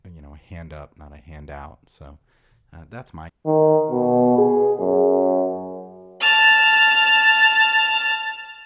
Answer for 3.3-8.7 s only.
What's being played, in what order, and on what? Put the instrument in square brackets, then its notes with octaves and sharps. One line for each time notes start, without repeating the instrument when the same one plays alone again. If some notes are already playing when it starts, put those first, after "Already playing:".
[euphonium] D#3
B2
G#4
F#2
[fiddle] A5 F6